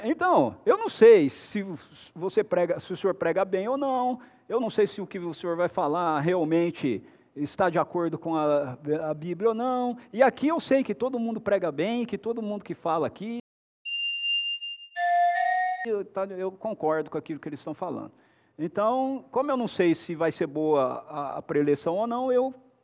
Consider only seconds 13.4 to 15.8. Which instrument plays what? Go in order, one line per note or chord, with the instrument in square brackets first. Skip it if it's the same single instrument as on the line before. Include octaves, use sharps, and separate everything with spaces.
[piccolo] F7
[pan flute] F5 [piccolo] A6
[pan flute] F#5 [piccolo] A#6